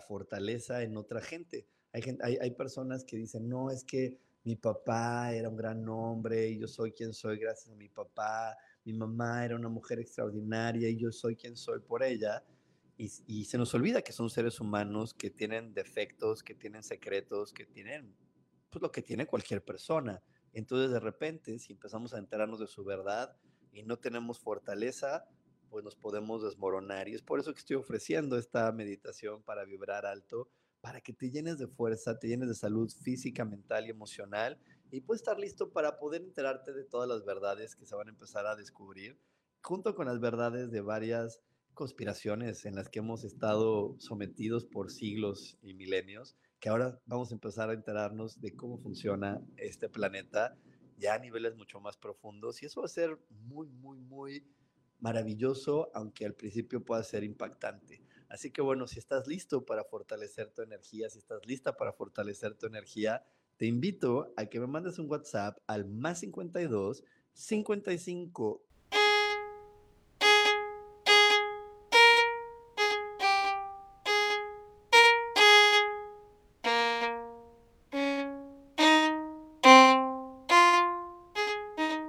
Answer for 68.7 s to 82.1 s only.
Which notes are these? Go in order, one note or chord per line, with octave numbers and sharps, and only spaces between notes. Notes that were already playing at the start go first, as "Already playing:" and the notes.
G#4
G#4
G#4
A#4
G#4
G4
G#4
A#4
G#4
A#3
C#4
D#4
C4
F4
G#4
D#4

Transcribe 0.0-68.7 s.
fortaleza en otra gente. Hay, hay, hay, personas que dicen, no, es que mi papá era un gran hombre y yo soy quien soy gracias a mi papá, mi mamá era una mujer extraordinaria y yo soy quien soy por ella. Y, y se nos olvida que son seres humanos que tienen defectos, que tienen secretos, que tienen pues, lo que tiene cualquier persona. Entonces, de repente, si empezamos a enterarnos de su verdad y no tenemos fortaleza, pues nos podemos desmoronar. Y es por eso que estoy ofreciendo esta meditación para vibrar alto, para que te llenes de fuerza, te llenes de salud física, mental y emocional, y puedes estar listo para poder enterarte de todas las verdades que se van a empezar a descubrir, junto con las verdades de varias conspiraciones en las que hemos estado sometidos por siglos y milenios, que ahora vamos a empezar a enterarnos de cómo funciona este planeta ya a niveles mucho más profundos y eso va a ser muy, muy, muy maravilloso, aunque al principio pueda ser impactante. Así que bueno, si estás listo para fortalecer tu energía, si estás lista para fortalecer tu energía, te invito a que me mandes un WhatsApp al más 52 55